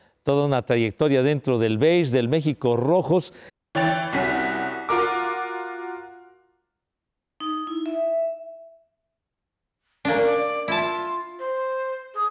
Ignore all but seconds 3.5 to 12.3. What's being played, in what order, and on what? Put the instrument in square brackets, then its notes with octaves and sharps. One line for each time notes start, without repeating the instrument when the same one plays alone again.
[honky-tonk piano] E3 C#5 G5 A6 F7
C2 C#4 F#4 B6
F4 F#4 A#4 D6
[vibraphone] D#4
E4
E5
[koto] A#3 D4 [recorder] C#4
[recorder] D5
[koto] E4 A5 [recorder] F4
[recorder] C5
G#4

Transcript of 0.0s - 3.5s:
toda una trayectoria dentro del BASE, del México Rojos.